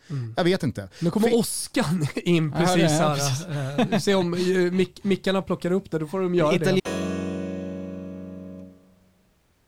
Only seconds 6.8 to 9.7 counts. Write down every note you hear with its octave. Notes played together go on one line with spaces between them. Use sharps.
F#2 E3 G#3 F#4 C#5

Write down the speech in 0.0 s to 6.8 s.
Mm. Jag vet inte. Nu kommer För... Oskan in precis här. Vi ser om eh, mick, mickarna plockar upp det, då får de göra Italienska det.